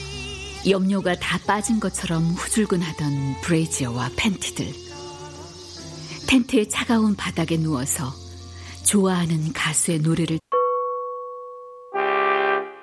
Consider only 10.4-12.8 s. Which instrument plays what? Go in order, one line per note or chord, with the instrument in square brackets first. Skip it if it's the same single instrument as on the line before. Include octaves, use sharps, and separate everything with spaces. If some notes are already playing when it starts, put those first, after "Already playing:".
[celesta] B4 C#6
[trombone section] C#2 G4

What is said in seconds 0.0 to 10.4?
염료가 다 빠진 것처럼 후줄근하던 브레이지어와 팬티들. 텐트의 차가운 바닥에 누워서 좋아하는 가수의 노래를